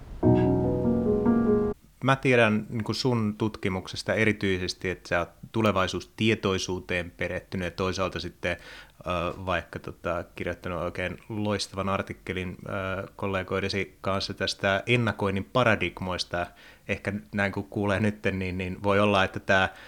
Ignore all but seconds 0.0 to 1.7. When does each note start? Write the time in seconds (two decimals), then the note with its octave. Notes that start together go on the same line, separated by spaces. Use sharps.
0.23 E2 B2 F#3 D#4
0.44 C#4
0.64 B3
0.84 A#3
1.06 G#3
1.26 A#3
1.46 G#3